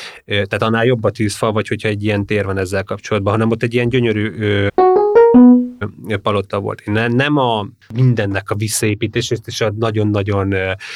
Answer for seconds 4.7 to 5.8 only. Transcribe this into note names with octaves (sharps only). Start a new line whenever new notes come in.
F#4
G#4
A#4
B3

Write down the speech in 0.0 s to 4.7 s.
Tehát annál jobb a tűzfal, vagy hogyha egy ilyen tér van ezzel kapcsolatban, hanem ott egy ilyen gyönyörű